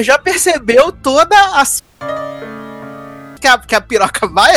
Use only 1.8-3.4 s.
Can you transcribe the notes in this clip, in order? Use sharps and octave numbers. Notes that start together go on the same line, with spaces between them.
C#3 D5
D#5
D5
A3
C#3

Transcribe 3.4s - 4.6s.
que a, que a piroca vai